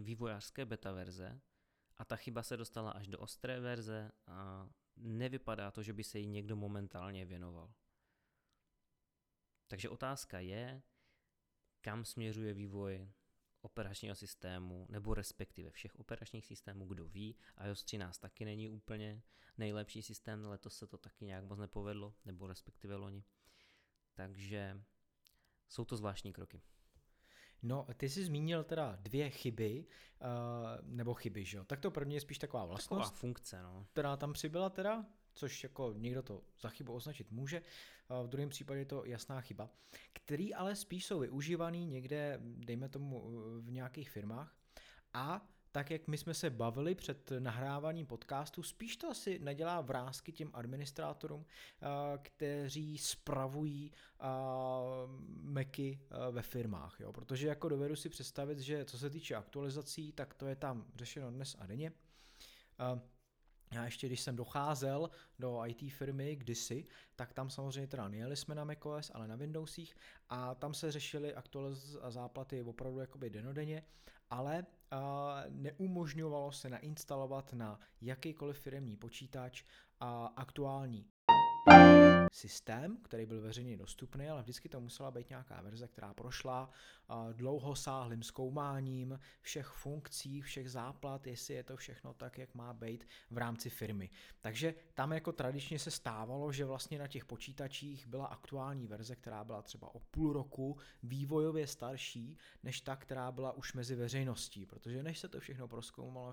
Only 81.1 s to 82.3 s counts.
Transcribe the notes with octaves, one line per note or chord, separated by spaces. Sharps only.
A#5
F2 D4 D5 F5 G5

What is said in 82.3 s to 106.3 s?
systém, který byl veřejně dostupný, ale vždycky to musela být nějaká verze, která prošla dlouhosáhlým zkoumáním všech funkcí, všech záplat, jestli je to všechno tak, jak má být v rámci firmy. Takže tam jako tradičně se stávalo, že vlastně na těch počítačích byla aktuální verze, která byla třeba o půl roku vývojově starší, než ta, která byla už mezi veřejností, protože než se to všechno proskoumalo,